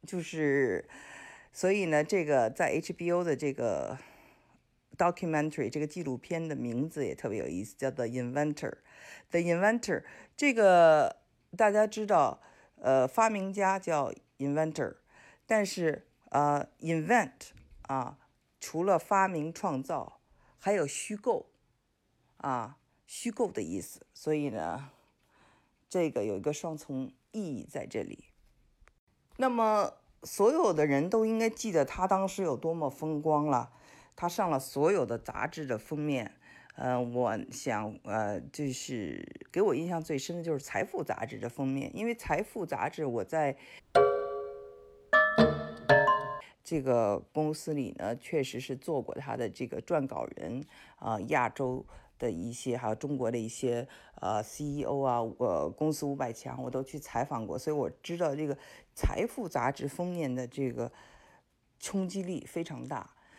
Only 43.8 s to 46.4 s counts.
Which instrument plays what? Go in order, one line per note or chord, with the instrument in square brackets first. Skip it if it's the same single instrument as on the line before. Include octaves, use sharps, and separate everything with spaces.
[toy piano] G#4 B4 C#5 [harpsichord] F5
[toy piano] D#5 D6 E6
[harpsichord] D2 D#3 D5
[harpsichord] C#3 [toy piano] D5 D#5 A#5
[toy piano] C6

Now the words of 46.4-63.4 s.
这个公司里呢，确实是做过他的这个撰稿人啊，亚洲的一些还有中国的一些 呃 CEO 啊，呃，公司五百强我都去采访过，所以我知道这个《财富》杂志封面的这个冲击力非常大。